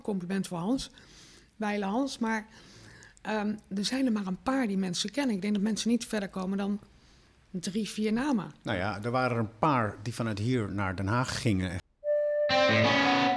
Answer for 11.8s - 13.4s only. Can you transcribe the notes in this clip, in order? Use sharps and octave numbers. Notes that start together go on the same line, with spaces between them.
D5
C4
A2
B3 C#4
F#5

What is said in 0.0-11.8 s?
Compliment voor Hans. Weile Hans. Maar ehm, er zijn er maar een paar die mensen kennen. Ik denk dat mensen niet verder komen dan drie, vier namen. Nou ja, er waren er een paar die vanuit hier naar Den Haag gingen en